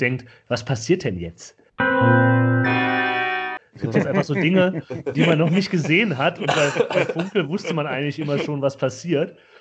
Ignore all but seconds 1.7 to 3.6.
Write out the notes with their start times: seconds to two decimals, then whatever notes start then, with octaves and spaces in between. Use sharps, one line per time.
1.80 C4 B4
2.01 A#2
2.64 G3 D#4 F#4 A6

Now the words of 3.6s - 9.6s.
Es gibt jetzt einfach so Dinge, die man noch nicht gesehen hat und bei, bei Funkel wusste man eigentlich immer schon, was passiert.